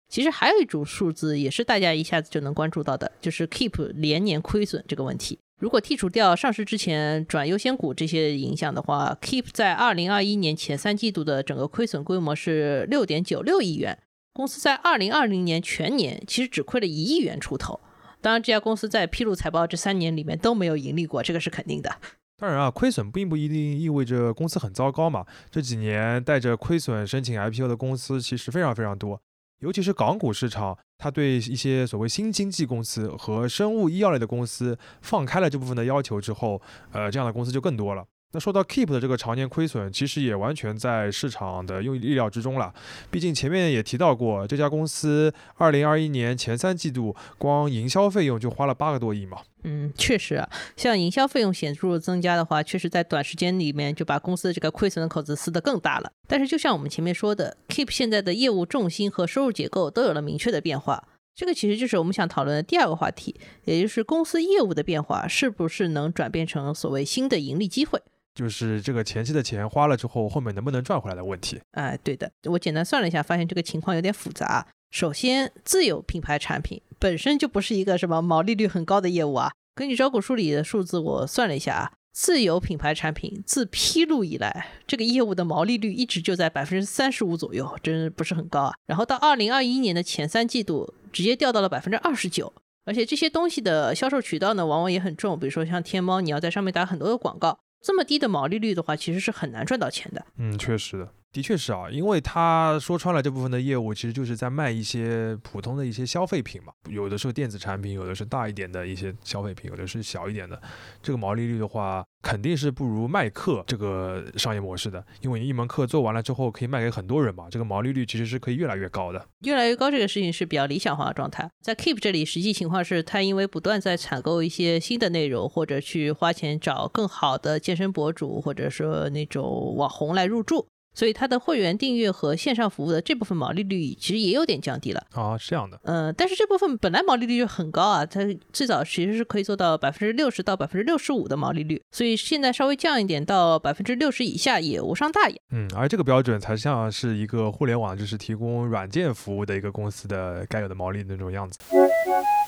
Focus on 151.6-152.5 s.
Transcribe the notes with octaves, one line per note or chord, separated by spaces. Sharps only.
C#4 F#4 C#5 E5
E5
C#4 F#4 C#5 F#5
G#5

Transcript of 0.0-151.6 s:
其实还有一组数字也是大家一下子就能关注到的，就是 Keep 连年亏损这个问题。如果剔除掉上市之前转优先股这些影响的话，Keep 在二零二一年前三季度的整个亏损规模是六点九六亿元。公司在二零二零年全年其实只亏了一亿元出头，当然这家公司在披露财报这三年里面都没有盈利过，这个是肯定的。当然啊，亏损并不一定意味着公司很糟糕嘛。这几年带着亏损申请 IPO 的公司其实非常非常多，尤其是港股市场，它对一些所谓新经济公司和生物医药类的公司放开了这部分的要求之后，呃，这样的公司就更多了。那说到 Keep 的这个常年亏损，其实也完全在市场的用意料之中了。毕竟前面也提到过，这家公司二零二一年前三季度光营销费用就花了八个多亿嘛。嗯，确实啊，像营销费用显著增加的话，确实在短时间里面就把公司的这个亏损的口子撕得更大了。但是就像我们前面说的，Keep 现在的业务重心和收入结构都有了明确的变化。这个其实就是我们想讨论的第二个话题，也就是公司业务的变化是不是能转变成所谓新的盈利机会。就是这个前期的钱花了之后，后面能不能赚回来的问题。哎，对的，我简单算了一下，发现这个情况有点复杂。首先，自有品牌产品本身就不是一个什么毛利率很高的业务啊。根据招股书里的数字，我算了一下啊，自有品牌产品自披露以来，这个业务的毛利率一直就在百分之三十五左右，真不是很高啊。然后到二零二一年的前三季度，直接掉到了百分之二十九。而且这些东西的销售渠道呢，往往也很重，比如说像天猫，你要在上面打很多的广告。这么低的毛利率的话，其实是很难赚到钱的。嗯，确实的，的确是啊，因为他说穿了这部分的业务，其实就是在卖一些普通的一些消费品嘛，有的是电子产品，有的是大一点的一些消费品，有的是小一点的。这个毛利率的话。肯定是不如卖课这个商业模式的，因为你一门课做完了之后可以卖给很多人嘛，这个毛利率其实是可以越来越高的。越来越高这个事情是比较理想化的状态，在 Keep 这里实际情况是，他因为不断在采购一些新的内容，或者去花钱找更好的健身博主，或者说那种网红来入驻。所以它的会员订阅和线上服务的这部分毛利率其实也有点降低了啊，是这样的。嗯，但是这部分本来毛利率就很高啊，它最早其实是可以做到百分之六十到百分之六十五的毛利率，所以现在稍微降一点到百分之六十以下也无伤大雅。嗯，而这个标准才像是一个互联网就是提供软件服务的一个公司的该有的毛利那种样子。